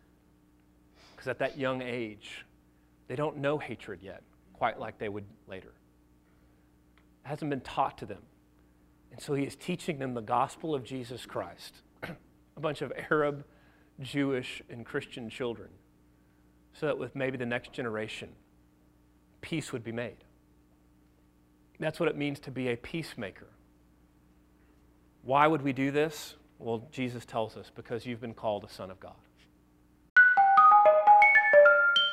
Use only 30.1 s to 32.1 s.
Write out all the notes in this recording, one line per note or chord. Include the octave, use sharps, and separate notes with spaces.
F#6
G5
D#6
G#5
D#5
G#5
C#7
A6
D5
F6
G7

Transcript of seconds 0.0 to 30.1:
Because at that young age, they don't know hatred yet, quite like they would later. It hasn't been taught to them. And so he is teaching them the gospel of Jesus Christ. a bunch of Arab, Jewish, and Christian children, so that with maybe the next generation, peace would be made. That's what it means to be a peacemaker. Why would we do this? Well, Jesus tells us because you've been called a son of God.